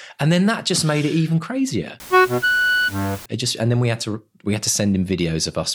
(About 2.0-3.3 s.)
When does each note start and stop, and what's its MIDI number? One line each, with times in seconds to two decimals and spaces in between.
2.12 2.24 66
2.29 2.37 47
2.43 2.88 90
2.90 3.14 43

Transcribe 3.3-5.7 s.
It just and then we had to we had to send him videos of us